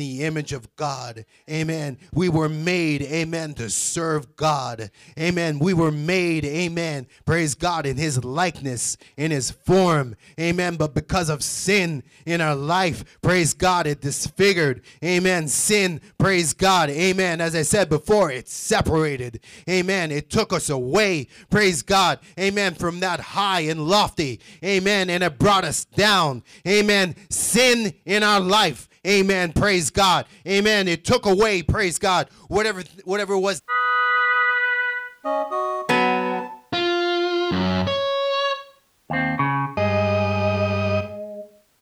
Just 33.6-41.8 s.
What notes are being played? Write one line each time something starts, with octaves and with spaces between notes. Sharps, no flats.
B4 D#6
C#4 D#5
F#4 D#5 D#6
F#3 B3 A5
F4
F#2
C#5
D#2 C4
C#3
G2 G#3 D#5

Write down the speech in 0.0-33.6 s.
the image of God, amen. We were made, amen, to serve God, amen. We were made, amen, praise God, in His likeness, in His form, amen. But because of sin in our life, praise God, it disfigured, amen. Sin, praise God, amen. As I said before, it separated, amen. It took us away, praise God, amen, from that high and lofty, amen, and it brought us down, amen sin in our life. Amen. Praise God. Amen. It took away, praise God, whatever whatever was